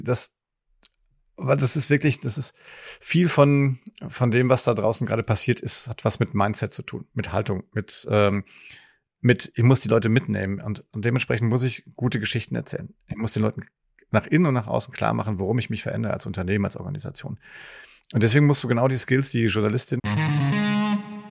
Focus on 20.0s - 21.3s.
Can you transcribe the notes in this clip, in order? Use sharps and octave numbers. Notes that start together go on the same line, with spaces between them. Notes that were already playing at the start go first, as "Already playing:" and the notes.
G#2
D#3
D3
C#3
G#3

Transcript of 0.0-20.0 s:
dass, weil das ist wirklich, das ist viel von, von dem, was da draußen gerade passiert ist, hat was mit Mindset zu tun, mit Haltung, mit, ähm, mit, ich muss die Leute mitnehmen und, und dementsprechend muss ich gute Geschichten erzählen. Ich muss den Leuten nach innen und nach außen klar machen, warum ich mich verändere als Unternehmen, als Organisation. Und deswegen musst du genau die Skills, die Journalistin